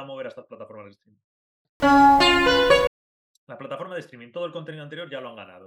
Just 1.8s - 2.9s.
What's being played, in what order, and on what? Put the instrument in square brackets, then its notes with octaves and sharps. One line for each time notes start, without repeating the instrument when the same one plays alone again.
[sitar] C#4
F4
B4
C#5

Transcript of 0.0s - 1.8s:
a mover a estas plataformas de streaming.